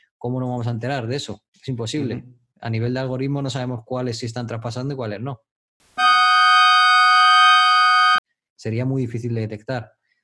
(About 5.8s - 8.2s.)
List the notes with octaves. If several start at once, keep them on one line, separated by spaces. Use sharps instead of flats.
F#5 D#6 G6